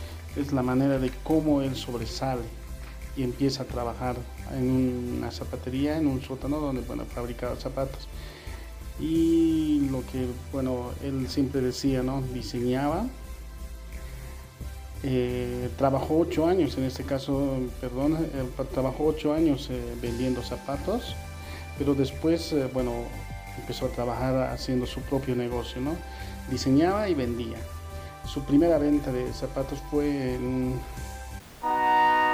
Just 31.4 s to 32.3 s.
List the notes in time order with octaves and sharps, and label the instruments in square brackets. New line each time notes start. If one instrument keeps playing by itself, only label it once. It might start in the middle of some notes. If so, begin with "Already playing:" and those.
[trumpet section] B3 D#4 F#4 A#5